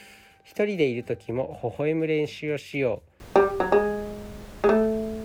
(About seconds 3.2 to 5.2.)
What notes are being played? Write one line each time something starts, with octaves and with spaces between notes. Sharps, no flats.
G3
F#3
G#3
G#3
A3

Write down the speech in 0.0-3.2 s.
一人でいる時も微笑む練習をしよ